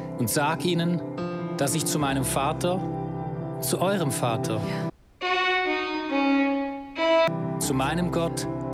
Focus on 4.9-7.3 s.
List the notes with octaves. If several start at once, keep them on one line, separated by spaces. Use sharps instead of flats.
F#4
D#4
C#4
E4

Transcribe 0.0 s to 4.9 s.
und sag ihnen, dass ich zu meinem Vater, zu eurem Vater,